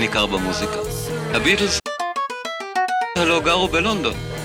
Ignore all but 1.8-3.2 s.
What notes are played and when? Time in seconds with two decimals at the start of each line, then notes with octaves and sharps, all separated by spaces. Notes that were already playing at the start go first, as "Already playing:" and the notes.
1.86 D5
1.99 F4
2.16 C#5
2.30 B4
2.45 E5
2.60 G4
2.75 F#4
2.88 F#5
3.01 A#4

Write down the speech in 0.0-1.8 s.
ניכר במוזיקה. הביטלס